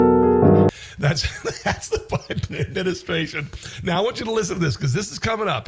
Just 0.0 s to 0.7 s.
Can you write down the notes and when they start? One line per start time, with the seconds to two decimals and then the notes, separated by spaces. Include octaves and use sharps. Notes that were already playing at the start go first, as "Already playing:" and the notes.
Already playing: E2 B2 F#3 A4 A#4
0.23 G#4
0.42 G2 D#3 F#3